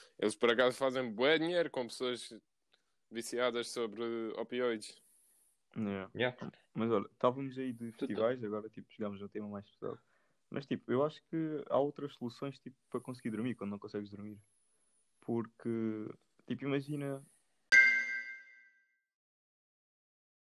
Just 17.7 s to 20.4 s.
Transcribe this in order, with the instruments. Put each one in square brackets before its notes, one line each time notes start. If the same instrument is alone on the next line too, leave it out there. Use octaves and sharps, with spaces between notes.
[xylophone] G6 B6 C7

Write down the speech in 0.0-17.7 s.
eles por acaso fazem bué dinheiro com pessoas viciadas sobre opioides. Yeah. Yeah. Mas olha, estávamos aí de festivais, agora tipo, chegámos a um tema mais pesado. Mas tipo, eu acho que há outras soluções tipo, para conseguir dormir quando não consegues dormir. Porque, tipo, imagina.